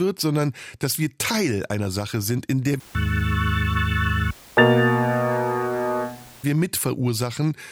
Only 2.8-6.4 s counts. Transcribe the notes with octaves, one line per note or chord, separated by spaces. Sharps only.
D#2 G#2 C#6 E6 F#6 A6
B2 A#3 A6 F7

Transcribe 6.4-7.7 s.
wir mit verursachen,